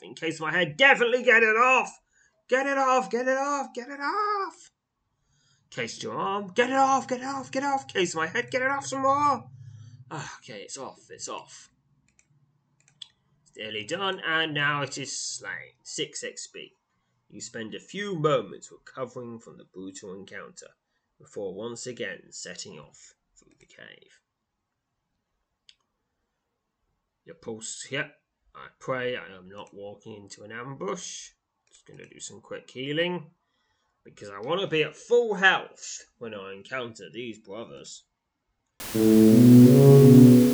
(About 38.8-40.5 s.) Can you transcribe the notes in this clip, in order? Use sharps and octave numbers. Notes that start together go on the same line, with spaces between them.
A2
B2
C#3
B2